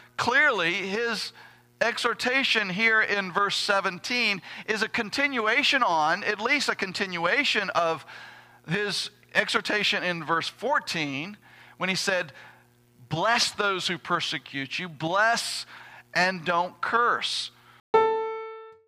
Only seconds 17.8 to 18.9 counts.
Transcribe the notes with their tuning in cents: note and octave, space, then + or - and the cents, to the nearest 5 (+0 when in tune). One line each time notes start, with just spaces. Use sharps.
A4 +15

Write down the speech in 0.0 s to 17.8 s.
clearly his exhortation here in verse 17 is a continuation on, at least a continuation of his exhortation in verse 14 when he said, Bless those who persecute you, bless and don't curse.